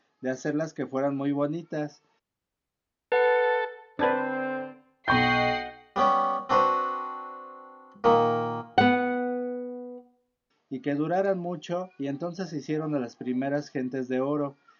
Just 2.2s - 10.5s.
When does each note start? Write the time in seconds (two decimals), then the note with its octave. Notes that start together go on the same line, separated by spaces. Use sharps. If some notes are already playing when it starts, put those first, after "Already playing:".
3.12 A4 B4 F#5
3.99 D3 C4 D4 B4 C5 A5 G#6 A6
5.08 B1 D#5 F#5 G5 C#6 G6 C7
5.96 G3 B3 C#4 G4
6.49 C4 D4 F#4 B4 C5
8.04 A#2 D#3 A#3
8.78 B3 F#5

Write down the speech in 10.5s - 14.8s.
y que duraran mucho, y entonces hicieron a las primeras gentes de oro,